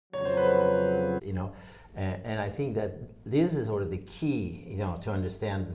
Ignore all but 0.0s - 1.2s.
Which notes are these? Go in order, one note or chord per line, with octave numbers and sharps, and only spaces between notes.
F2 C#3 F#3 C#5
C5
B4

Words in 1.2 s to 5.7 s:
You know, and I think that this is sort of the key, you know, to understand the